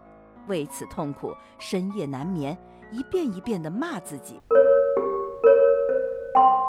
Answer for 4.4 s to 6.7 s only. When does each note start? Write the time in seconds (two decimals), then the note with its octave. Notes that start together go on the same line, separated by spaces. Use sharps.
4.51 A#4 C#5
4.97 G4
5.44 A#4 C#5
5.89 C5
6.35 G5 C6